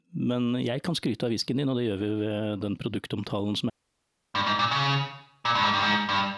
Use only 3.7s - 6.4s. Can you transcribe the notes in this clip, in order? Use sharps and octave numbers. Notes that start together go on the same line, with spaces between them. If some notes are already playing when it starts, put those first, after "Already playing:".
G2
G#2
A#2
C#3
A#2
G2
G#2
G2
G#2
G2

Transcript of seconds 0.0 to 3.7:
men jeg kan skryte av whiskyen din, og det gjør vi ved den produktomtalen som